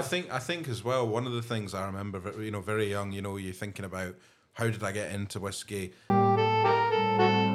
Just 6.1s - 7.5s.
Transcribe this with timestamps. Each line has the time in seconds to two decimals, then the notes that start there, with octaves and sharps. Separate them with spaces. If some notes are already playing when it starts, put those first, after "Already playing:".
Already playing: A2 G3 A#3 G4
6.37 A4
6.64 G4 A#4
6.91 A2 G3 C4 A4
7.19 F#4 A4